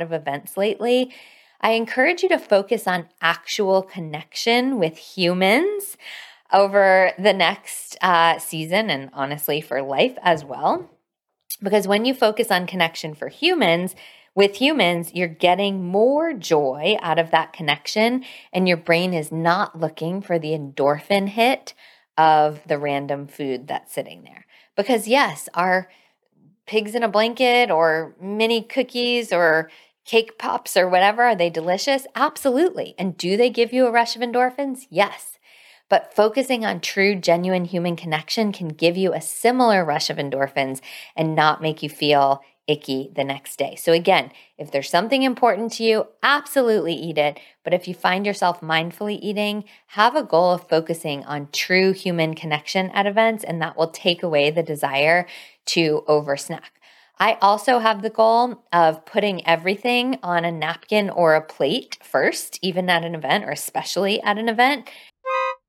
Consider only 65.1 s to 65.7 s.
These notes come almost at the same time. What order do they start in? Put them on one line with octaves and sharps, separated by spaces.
C5 D#6 B5